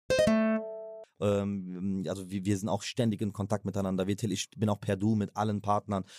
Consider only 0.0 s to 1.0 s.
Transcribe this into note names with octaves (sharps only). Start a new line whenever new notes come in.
C5
D#5
A3